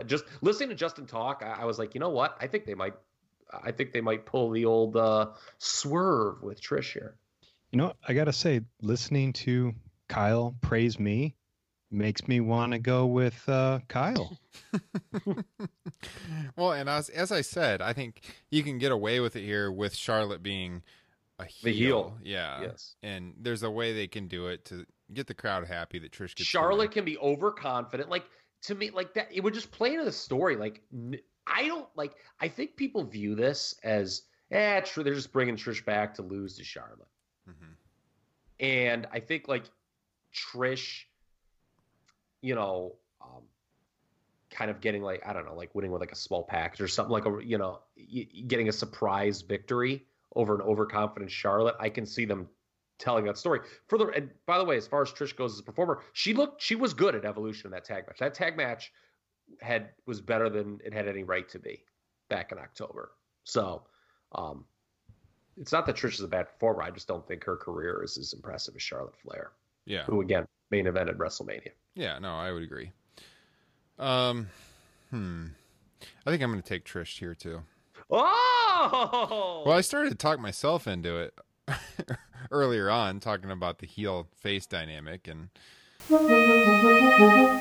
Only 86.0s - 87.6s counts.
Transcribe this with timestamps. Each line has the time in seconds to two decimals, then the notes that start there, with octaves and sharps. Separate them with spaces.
86.10 D#4
86.28 A#3 D#5
86.45 A#3
86.63 G#3
86.81 A#3
86.99 C4
87.17 G#3
87.34 C4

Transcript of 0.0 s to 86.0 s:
Just listening to Justin talk, I, I was like, you know what? I think they might. I think they might pull the old uh, swerve with Trish here. You know, I gotta say, listening to Kyle praise me makes me want to go with uh, Kyle. Well, and as as I said, I think you can get away with it here with Charlotte being a heel. The heel. Yeah. Yes. And there's a way they can do it to get the crowd happy that Trish gets Charlotte can be overconfident. Like to me, like that, it would just play into the story. Like n- I don't like. I think people view this as eh, tr- they're just bringing Trish back to lose to Charlotte. And I think like Trish, you know, um, kind of getting like I don't know, like winning with like a small package or something like a you know, getting a surprise victory over an overconfident Charlotte. I can see them telling that story further. And by the way, as far as Trish goes as a performer, she looked she was good at Evolution in that tag match. That tag match had was better than it had any right to be back in October. So, um, it's not that Trish is a bad performer. I just don't think her career is as impressive as Charlotte Flair, Yeah. who again main evented WrestleMania. Yeah, no, I would agree. Um, hmm. I think I'm going to take Trish here too. Oh, Well, I started to talk myself into it earlier on, talking about the heel face dynamic, and